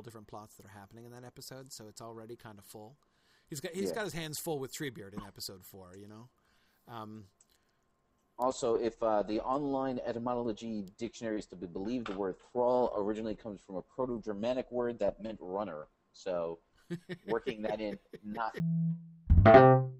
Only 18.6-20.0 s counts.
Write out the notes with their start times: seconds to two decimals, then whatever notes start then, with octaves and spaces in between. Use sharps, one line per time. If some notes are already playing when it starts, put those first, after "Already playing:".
Already playing: E3
19.30 E2
19.37 G2
19.45 A2
19.54 C3